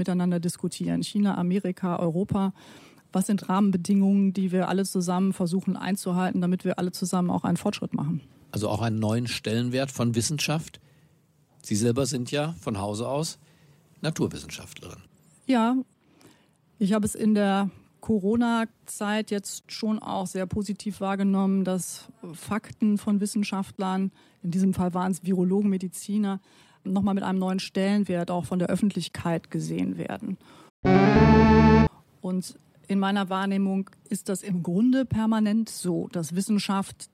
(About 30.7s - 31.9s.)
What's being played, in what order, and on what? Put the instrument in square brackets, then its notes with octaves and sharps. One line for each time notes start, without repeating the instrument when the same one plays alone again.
[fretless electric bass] C#3 [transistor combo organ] F#3
[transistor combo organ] G3
G#3
[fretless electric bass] D#2 [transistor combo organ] A3
[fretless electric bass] D#2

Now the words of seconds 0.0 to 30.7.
miteinander diskutieren. China, Amerika, Europa. Was sind Rahmenbedingungen, die wir alle zusammen versuchen einzuhalten, damit wir alle zusammen auch einen Fortschritt machen? Also auch einen neuen Stellenwert von Wissenschaft. Sie selber sind ja von Hause aus Naturwissenschaftlerin. Ja, ich habe es in der Corona-Zeit jetzt schon auch sehr positiv wahrgenommen, dass Fakten von Wissenschaftlern, in diesem Fall waren es Virologen, Mediziner, nochmal mit einem neuen Stellenwert auch von der Öffentlichkeit gesehen werden.